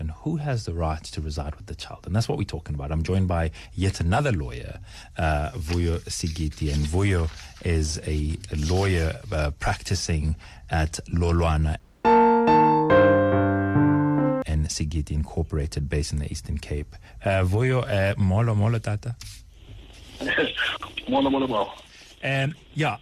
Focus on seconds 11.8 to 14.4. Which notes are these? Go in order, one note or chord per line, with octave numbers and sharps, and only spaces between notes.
A#3 A5
D#3 A5
G2 C5
G2
D3
C4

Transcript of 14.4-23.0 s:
and Sigiti Incorporated based in the Eastern Cape. Uh, Vuyo, uh, molo, molo, tata. molo molo molo. And yeah,